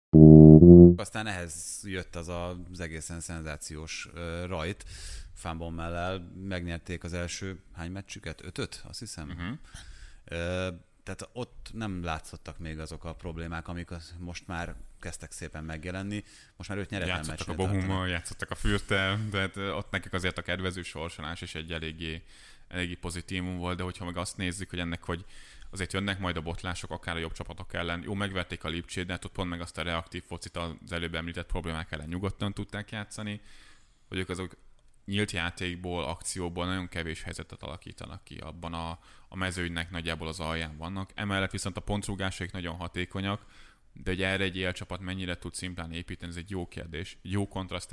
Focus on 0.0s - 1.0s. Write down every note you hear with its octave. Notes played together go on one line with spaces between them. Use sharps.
D#2
F2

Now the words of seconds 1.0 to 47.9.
aztán ehhez jött az az egészen szenzációs rajt. Fánbon mellel megnyerték az első hány meccsüket? Ötöt, azt hiszem. Uh-huh. Uh, tehát ott nem látszottak még azok a problémák, amik most már kezdtek szépen megjelenni. Most már őt nyeretlen Játszottak a Bohummal, játszottak a Fürtel, de hát ott nekik azért a kedvező sorsolás is egy eléggé eléggé pozitívum volt, de hogyha meg azt nézzük, hogy ennek, hogy azért jönnek majd a botlások, akár a jobb csapatok ellen. Jó, megverték a Lipcsét, de hát ott pont meg azt a reaktív focit az előbb említett problémák ellen nyugodtan tudták játszani, hogy ők azok nyílt játékból, akcióból nagyon kevés helyzetet alakítanak ki. Abban a, a mezőnynek nagyjából az alján vannak. Emellett viszont a pontrúgásaik nagyon hatékonyak, de hogy erre egy élcsapat mennyire tud szimplán építeni, ez egy jó kérdés. Jó kontraszt